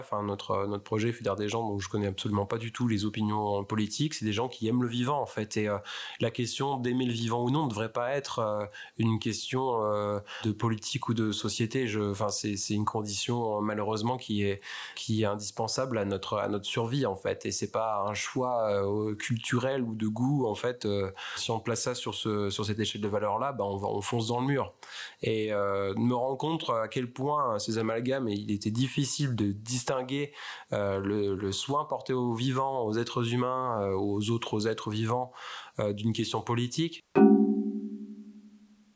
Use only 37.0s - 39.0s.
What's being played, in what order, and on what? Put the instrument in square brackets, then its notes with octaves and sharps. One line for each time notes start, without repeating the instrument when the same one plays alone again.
[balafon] G#3 A3 C#4 F4 G4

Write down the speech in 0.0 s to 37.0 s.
Enfin, notre notre projet fédère des gens dont je connais absolument pas du tout les opinions politiques. C'est des gens qui aiment le vivant en fait. Et euh, la question d'aimer le vivant ou non ne devrait pas être une question de politique ou de société. Enfin, c'est c'est une condition malheureusement qui est qui est indispensable à notre à notre survie en fait. Et c'est pas un choix culturel ou de goût en fait. si on place ça sur ce sur cette échelle de valeur là bah, on, fonce dans le mur. Et euh, me rendre compte à quel point ces amalgames, il était difficile de distinguer euh, le, soin porté aux vivants, aux êtres humains, euh, aux autres êtres vivants, d'une question politique.